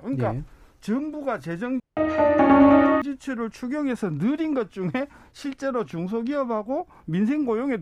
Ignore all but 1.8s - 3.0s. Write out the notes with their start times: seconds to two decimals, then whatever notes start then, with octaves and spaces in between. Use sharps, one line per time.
1.97 D#4
2.18 D4
2.39 C#4
2.50 C#4
2.60 D4
2.70 D#4